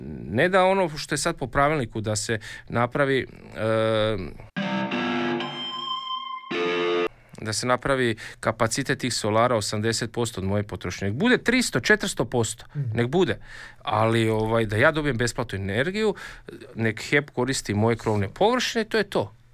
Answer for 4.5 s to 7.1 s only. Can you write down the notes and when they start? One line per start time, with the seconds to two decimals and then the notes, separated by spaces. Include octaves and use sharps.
4.58 G3 C5
4.92 B3 F4
5.41 C6
6.52 F4 A4